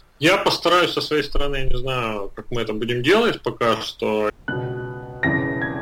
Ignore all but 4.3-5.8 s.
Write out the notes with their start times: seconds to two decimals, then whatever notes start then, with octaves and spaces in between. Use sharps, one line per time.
4.48 C#2 B2 F#6
5.23 E1 E2 C#3 E3 A#6
5.62 G#6